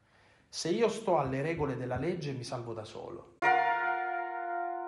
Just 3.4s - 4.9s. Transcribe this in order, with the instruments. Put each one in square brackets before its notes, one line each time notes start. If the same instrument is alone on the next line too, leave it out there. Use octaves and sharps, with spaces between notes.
[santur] F4 A#4 F5 F#5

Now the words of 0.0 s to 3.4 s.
Se io sto alle regole della legge mi salvo da solo.